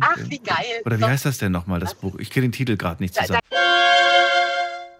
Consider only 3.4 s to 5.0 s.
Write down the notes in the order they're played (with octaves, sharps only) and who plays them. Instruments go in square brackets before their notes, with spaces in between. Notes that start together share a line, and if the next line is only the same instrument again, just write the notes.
[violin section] F4 C#5 G6 [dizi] F5